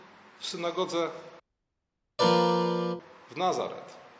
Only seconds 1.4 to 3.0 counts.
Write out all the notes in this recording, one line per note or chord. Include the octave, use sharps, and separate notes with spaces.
F3 A#3 F4 A#4 B4 D5